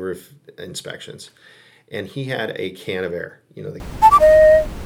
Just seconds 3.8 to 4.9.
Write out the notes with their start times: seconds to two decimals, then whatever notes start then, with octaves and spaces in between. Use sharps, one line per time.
4.02 A5
4.11 D6
4.20 D#5